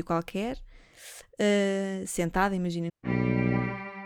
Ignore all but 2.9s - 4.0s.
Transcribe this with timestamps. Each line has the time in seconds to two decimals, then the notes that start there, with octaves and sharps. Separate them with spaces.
3.05 B1 G3 G4